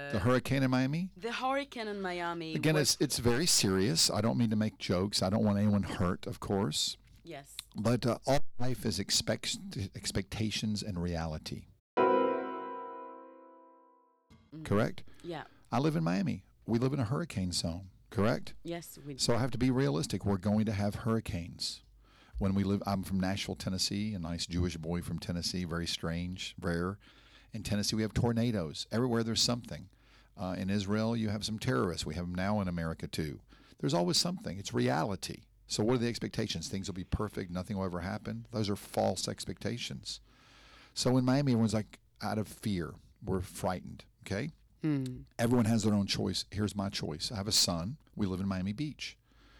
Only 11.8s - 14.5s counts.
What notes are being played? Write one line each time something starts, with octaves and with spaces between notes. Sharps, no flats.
C4 E4 F#4 A#4 B4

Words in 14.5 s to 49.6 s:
Correct. Yeah. I live in Miami. We live in a hurricane zone. Correct. Yes, we do. So I have to be realistic. We're going to have hurricanes. When we live, I'm from Nashville, Tennessee, a nice Jewish boy from Tennessee, very strange, rare. In Tennessee, we have tornadoes. Everywhere there's something. Uh, in Israel, you have some terrorists. We have them now in America too. There's always something. It's reality. So what are the expectations? Things will be perfect. Nothing will ever happen. Those are false expectations. So in Miami, everyone's like out of fear. We're frightened. Okay. Everyone has their own choice. Here's my choice. I have a son. We live in Miami Beach,